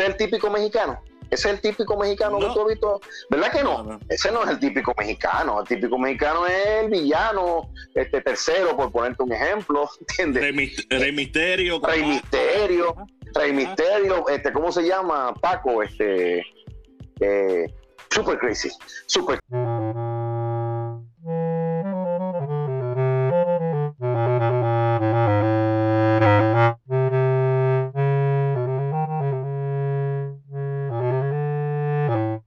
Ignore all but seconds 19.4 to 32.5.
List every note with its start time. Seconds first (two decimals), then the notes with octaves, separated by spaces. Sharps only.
19.51 B2
19.65 A#2
19.79 A2
19.93 A#2
21.20 E3
21.83 G3
21.93 F#3
22.05 F3
22.18 F#3
22.32 F3
22.40 C#3
22.46 D3
22.67 C3
22.81 B2
22.95 C3
23.30 F3
23.45 F3
23.59 E3
23.73 D3
24.01 B2
24.15 A#2
24.27 B2
24.39 A#2
24.50 B2
24.62 A#2
24.99 A2
25.13 A#2
25.27 G#2
25.42 A2
26.20 A2
26.25 G#2
26.40 A2
26.54 A#2
26.88 C3
27.10 C3
27.94 C#3
28.55 B2
28.67 C3
28.78 C#3
28.92 D#3
29.06 D#3
29.21 C#3
29.32 C3
29.43 C#3
30.47 C#3
30.90 A#2
31.01 B2
31.11 C3
31.21 C#3
31.31 D3
32.08 A#2
32.15 A2